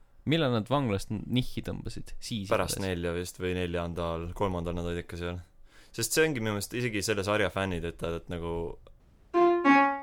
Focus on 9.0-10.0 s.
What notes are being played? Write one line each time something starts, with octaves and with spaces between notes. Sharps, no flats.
F4
C#4